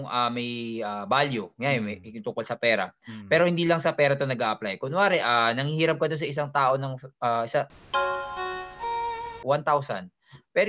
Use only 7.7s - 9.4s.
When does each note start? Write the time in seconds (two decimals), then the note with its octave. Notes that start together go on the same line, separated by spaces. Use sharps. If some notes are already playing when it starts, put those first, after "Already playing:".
7.94 F#4 C#5 G#5 C6 F6
8.37 F#4
8.80 A#4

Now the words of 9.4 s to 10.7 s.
1,000. Pero